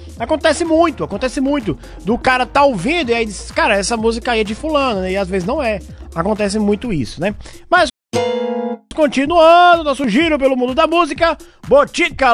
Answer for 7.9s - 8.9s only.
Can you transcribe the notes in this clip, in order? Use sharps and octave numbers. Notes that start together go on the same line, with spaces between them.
A3 A#3 B4 F5 G#5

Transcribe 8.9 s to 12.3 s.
continuando nosso giro pelo mundo da música, Botica